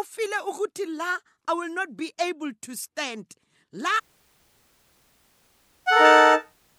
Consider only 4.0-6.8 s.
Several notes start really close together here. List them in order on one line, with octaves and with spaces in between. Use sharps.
F#5 A4 A#4 D#4 A5